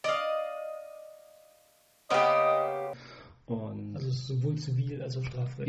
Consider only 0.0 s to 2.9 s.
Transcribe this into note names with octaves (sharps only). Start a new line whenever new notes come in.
D5 D#5 F5
C#3 A#3 B3 G4 C5 D#5